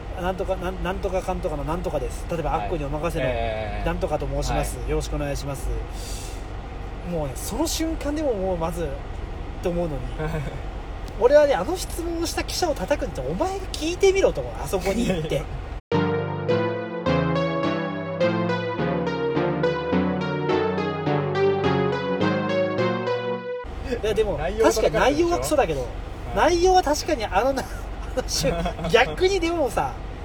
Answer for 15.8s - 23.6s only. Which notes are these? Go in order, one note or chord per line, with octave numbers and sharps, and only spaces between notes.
G2 D3 F3 A#4
A2 F3 B4
E2 C#3 E3 C5
C#5
G2 E3 C#5
A2 F3 C5
B4
D#2 C#3 F3
A#4
D#2 D3 F3
B4
F2 D3 F#3
A#4
F#2 D#3 F#3 A4
G#4
G2 D3 F#3
G4
F2 C#3 F#3 G#4
B4
G#2 D#3 F#3 C5
C#5
A#2 F#3 C5
B4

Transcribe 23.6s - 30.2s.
いやでも確かに内容はクソだけど、内容は確かにあの逆にでもさ